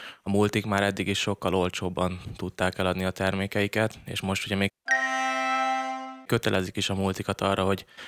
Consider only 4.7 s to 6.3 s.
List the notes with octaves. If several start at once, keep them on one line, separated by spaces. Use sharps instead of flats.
C4 E5 G5 G6 A#6